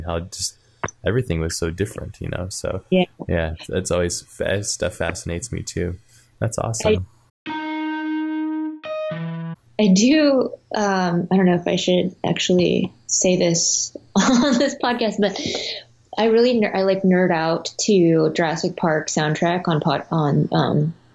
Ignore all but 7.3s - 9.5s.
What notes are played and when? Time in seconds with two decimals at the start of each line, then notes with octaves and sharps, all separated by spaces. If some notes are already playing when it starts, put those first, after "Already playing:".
7.47 D#4 A#5
8.85 D#5
9.11 E3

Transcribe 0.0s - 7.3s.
How just everything was so different. You know, so yeah, yeah, that's always stuff fascinates me too. That's awesome.